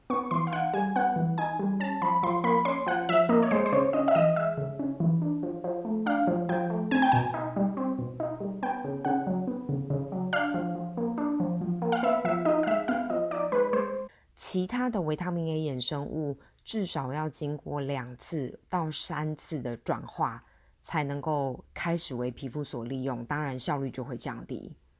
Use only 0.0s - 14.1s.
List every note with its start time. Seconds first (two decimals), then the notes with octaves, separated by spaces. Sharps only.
0.10 B3 C#6
0.31 E3 C6
0.47 F5
0.53 D#4 F#5
0.73 G3 G#5
0.96 B3 F#5
1.16 E3
1.38 D#4 G#5
1.59 G3
1.80 C#4 A5
2.02 F3 B5
2.23 F3 C6
2.44 A#3 B5
2.65 C#4 C6
2.87 F3 F#5
3.09 F3 E5
3.29 A#3 D#5
3.43 C#5
3.51 G#3 C5
3.66 C5
3.72 C#3 C#5
3.93 C#4 D#5
4.08 E5
4.15 E3 D#5
4.36 G#3 E5
4.57 C#3
4.79 C#4
5.00 E3
5.22 D4
5.43 F3
5.64 F3
5.85 A3
6.06 D4 F5
6.27 F3
6.49 F3 G5
6.70 A3
6.91 C4 G#5
7.02 G5
7.12 B2 G#5
7.34 D#4
7.56 G3
7.77 C4
7.99 B2
8.20 D#4
8.40 G3
8.63 B3 G5
8.84 C#3
9.05 C#3 F#5
9.27 F#3
9.47 B3
9.69 C#3
9.90 C#3
10.12 F#3
10.33 D4 F5
10.54 F3
10.75 F3
10.97 A#3
11.18 D4
11.40 F3
11.61 F3
11.82 A#3
11.92 F5
12.03 B3 E5
12.25 F3 E5
12.45 D#4 D#5
12.63 F5
12.67 G#3 E5
12.88 B3 F5
13.10 F3 D#5
13.31 D#4 D5
13.52 G#3 B4
13.73 G#3 C5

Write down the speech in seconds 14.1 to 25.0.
其他的维他命 A 衍生物，至少要经过两次到三次的转化，才能够开始为皮肤所利用，当然效率就会降低。